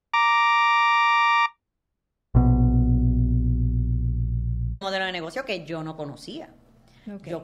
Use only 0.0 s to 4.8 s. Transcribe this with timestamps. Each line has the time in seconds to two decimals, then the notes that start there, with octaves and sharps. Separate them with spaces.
0.14 A#5 D6
2.35 A#1 B2